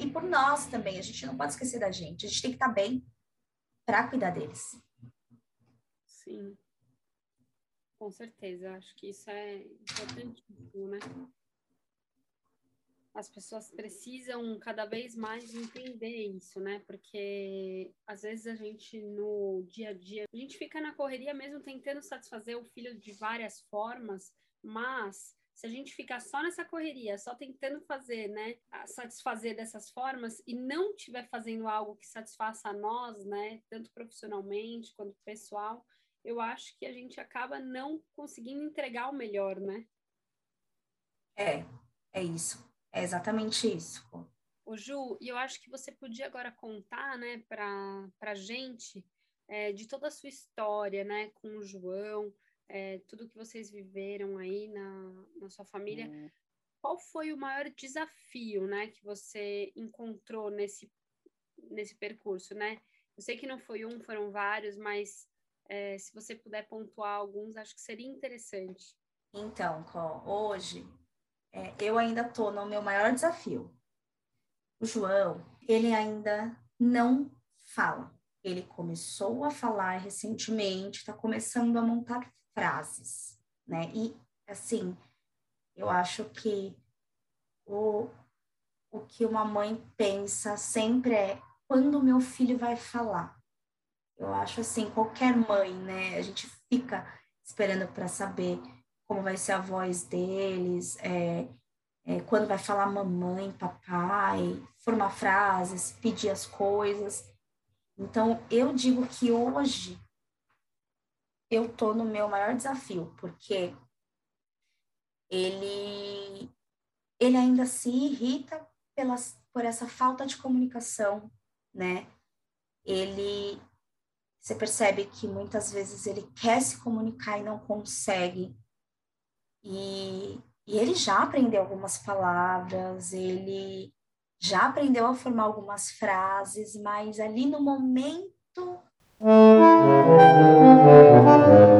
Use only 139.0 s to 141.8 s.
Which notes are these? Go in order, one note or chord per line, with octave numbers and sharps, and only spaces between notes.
A3
E4
C#3
E3
G5
D#3
C4
D3
B2
D4
G#2